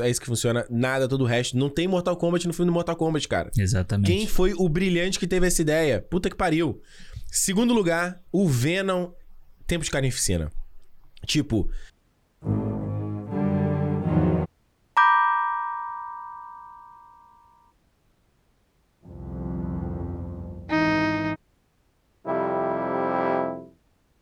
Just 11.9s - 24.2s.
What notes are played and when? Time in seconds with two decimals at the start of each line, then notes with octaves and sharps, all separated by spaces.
12.46 G#1 A2
12.83 G#2
13.31 F#2 D3 G3
14.03 E2 G#2 D#3 F3 F#3
14.97 A#5 B5 D6 G6
19.05 G1 C2 F2
20.70 G#1 E3 D#4
22.26 F2 C3 G3 E4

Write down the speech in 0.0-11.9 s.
É isso que funciona. Nada, todo o resto. Não tem Mortal Kombat no filme do Mortal Kombat, cara. Exatamente. Quem foi o brilhante que teve essa ideia? Puta que pariu. Segundo lugar, o Venom Tempo de Carnificina. Tipo,